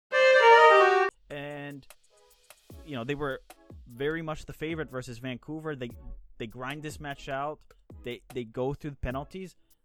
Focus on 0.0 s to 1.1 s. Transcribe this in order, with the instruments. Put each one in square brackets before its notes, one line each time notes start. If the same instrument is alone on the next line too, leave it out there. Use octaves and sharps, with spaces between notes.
[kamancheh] C5 [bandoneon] D5
[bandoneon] D5
[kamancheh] A#4
[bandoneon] D5
D#5
[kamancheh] G4
[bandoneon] F#4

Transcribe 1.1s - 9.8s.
and you know they were very much the favorite versus Vancouver. They they grind this match out. They they go through the penalties